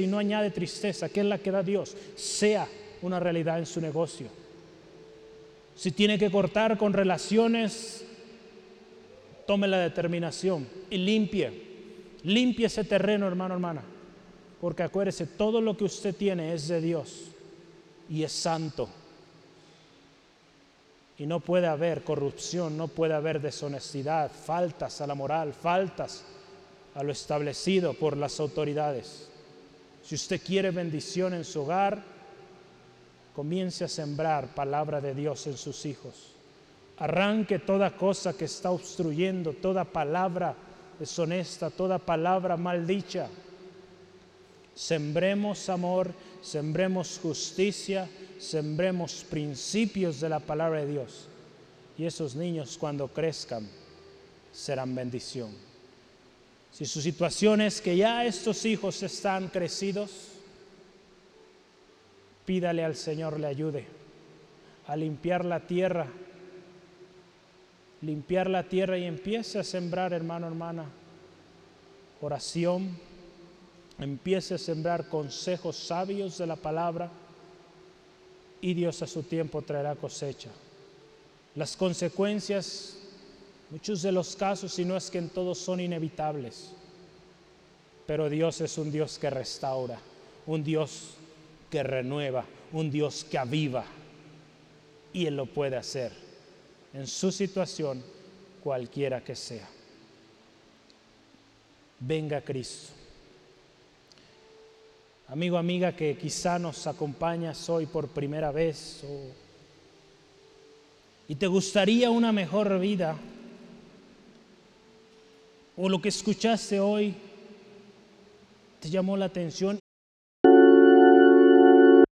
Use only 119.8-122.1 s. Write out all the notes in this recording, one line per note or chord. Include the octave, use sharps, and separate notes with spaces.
C#4 F4 F#4 A4 F#5